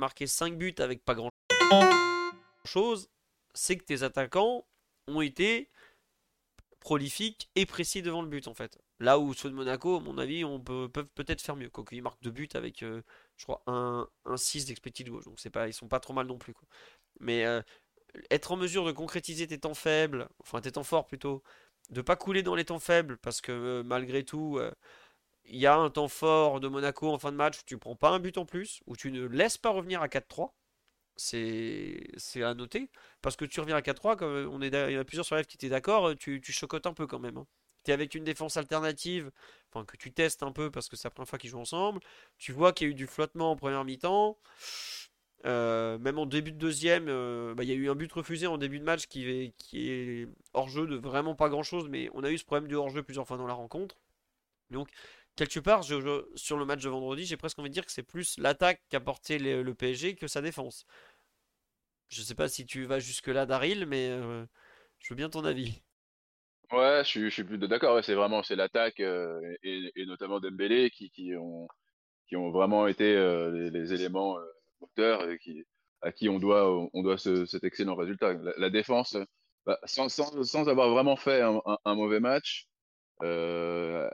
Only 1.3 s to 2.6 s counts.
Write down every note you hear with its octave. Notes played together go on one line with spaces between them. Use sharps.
B4
F4
G3
F#4
F4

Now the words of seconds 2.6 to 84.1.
chose, c'est que tes attaquants ont été prolifiques et précis devant le but en fait. Là où ceux de Monaco, à mon avis, on peut, peuvent peut-être faire mieux. Quoique ils marquent deux buts avec, euh, je crois, un, 6 d'expected goals. Donc pas, ils sont pas trop mal non plus. Quoi. Mais euh, être en mesure de concrétiser tes temps faibles, enfin tes temps forts plutôt, de pas couler dans les temps faibles parce que euh, malgré tout, il y a un temps fort de Monaco en fin de match tu prends pas un but en plus, où tu ne laisses pas revenir à 4-3 c'est à noter. Parce que tu reviens à 4-3, comme on est, il y en a plusieurs sur qui étaient d'accord, tu, tu chocottes un peu quand même. Hein. Tu es avec une défense alternative, enfin que tu testes un peu parce que c'est la première fois qu'ils jouent ensemble. Tu vois qu'il y a eu du flottement en première mi-temps. Euh, même en début de deuxième, euh, bah, il y a eu un but refusé en début de match qui est, hors jeu de vraiment pas grand chose, mais on a eu ce problème de hors jeu plusieurs fois dans la rencontre. Donc, quelque part, sur le match de vendredi, j'ai presque envie de dire que c'est plus l'attaque qu'a porté le, PSG que sa défense. Je sais pas si tu vas jusque-là, Daryl, mais euh, je veux bien ton avis. Ouais, je suis, plus d'accord. c'est vraiment c'est l'attaque et, notamment Dembélé qui, ont vraiment été les, éléments moteurs et qui à qui on doit on doit ce, cet excellent résultat. La, défense, bah, sans, sans, sans, avoir vraiment fait un, un mauvais match, euh,